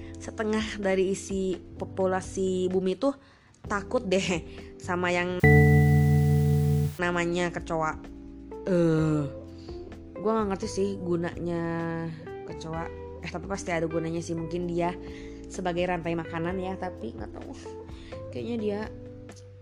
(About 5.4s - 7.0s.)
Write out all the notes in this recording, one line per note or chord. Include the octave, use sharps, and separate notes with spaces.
F2 D3 A3 A4 F#5 B6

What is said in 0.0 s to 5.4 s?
setengah dari isi populasi bumi tuh takut deh sama yang